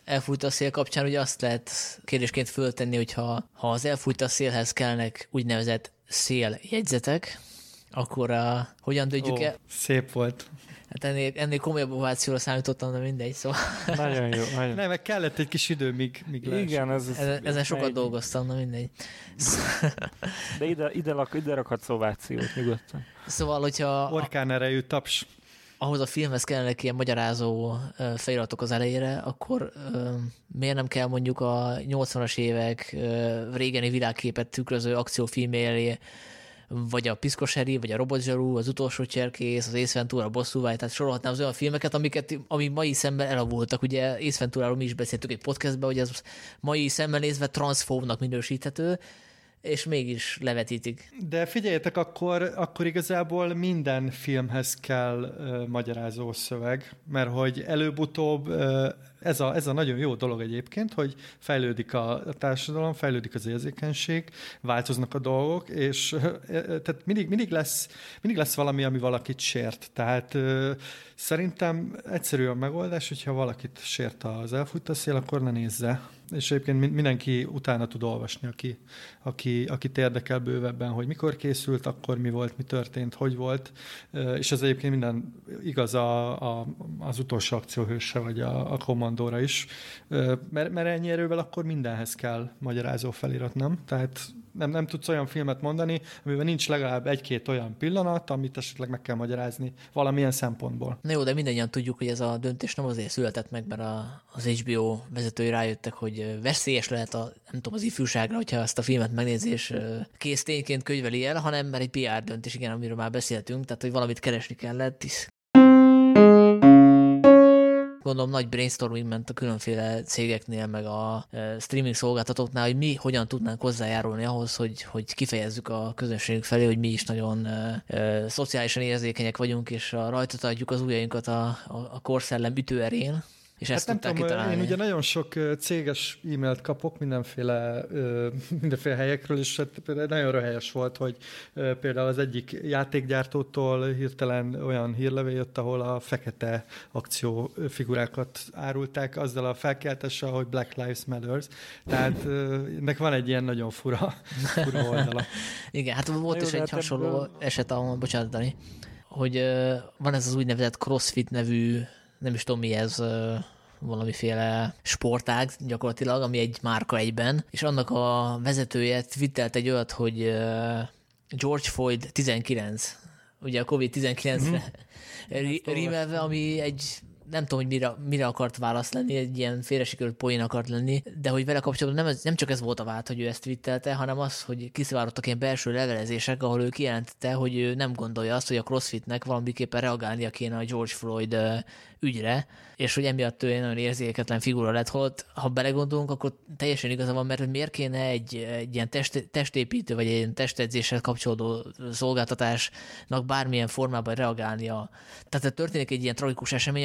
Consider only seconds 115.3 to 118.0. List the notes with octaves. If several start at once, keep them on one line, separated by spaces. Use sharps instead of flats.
C4
G#3
C#3
C#4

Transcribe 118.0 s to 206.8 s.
gondolom nagy brainstorming ment a különféle cégeknél, meg a streaming szolgáltatóknál, hogy mi hogyan tudnánk hozzájárulni ahhoz, hogy, hogy kifejezzük a közönségünk felé, hogy mi is nagyon ö, szociálisan érzékenyek vagyunk, és a rajta adjuk az ujjainkat a, a, a korszellem ütőerén, és hát ezt nem tudom, kitalálni. Én ugye nagyon sok céges e-mailt kapok mindenféle, mindenféle helyekről, és hát nagyon röhelyes volt, hogy például az egyik játékgyártótól hirtelen olyan hírlevél jött, ahol a fekete akciófigurákat árulták azzal a felkeltessel, hogy Black Lives Matters. Tehát ennek van egy ilyen nagyon fura, fura oldala. Igen, hát volt is egy hát hasonló ebből... eset, ahol, bocsánat, Dani, hogy van ez az úgynevezett CrossFit nevű nem is tudom mi ez, valamiféle sportág gyakorlatilag, ami egy márka egyben, és annak a vezetője twittelt egy olyat, hogy George Floyd 19, ugye a COVID-19-re mm-hmm. rímelve, ami egy nem tudom, hogy mire, mire akart válasz lenni, egy ilyen félresikörült poén akart lenni, de hogy vele kapcsolatban nem, ez, nem csak ez volt a vált, hogy ő ezt twittelte, hanem az, hogy kiszivárogtak ilyen belső levelezések, ahol ő kijelentette, hogy ő nem gondolja azt, hogy a CrossFitnek valamiképpen reagálnia kéne a George Floyd ügyre, és hogy emiatt ő nagyon érzéketlen figura lett, holott ha belegondolunk, akkor teljesen igaza van, mert miért kéne egy, egy ilyen test, testépítő, vagy egy ilyen testedzéssel kapcsolódó szolgáltatásnak bármilyen formában reagálnia. Tehát ha történik egy ilyen tragikus esemény,